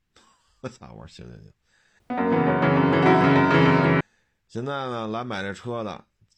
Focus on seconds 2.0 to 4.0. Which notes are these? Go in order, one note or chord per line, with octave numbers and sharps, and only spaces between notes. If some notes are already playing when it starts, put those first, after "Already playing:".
B3
F#2 A#3
C#3 E3 B3
F#2 C#4
C#3 E3
F#2
C#3 E3
F#4
F#2 E4
C#3 E3
F#2
C#3 E3
F#2
C#3 E3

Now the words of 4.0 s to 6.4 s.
现在呢，来买这车的，